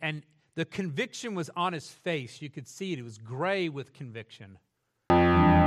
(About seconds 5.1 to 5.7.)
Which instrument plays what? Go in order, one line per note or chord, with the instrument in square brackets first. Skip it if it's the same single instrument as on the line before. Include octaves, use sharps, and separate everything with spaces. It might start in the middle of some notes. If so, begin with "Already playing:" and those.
Already playing: [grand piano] F2
[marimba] E2 E3 G3 D4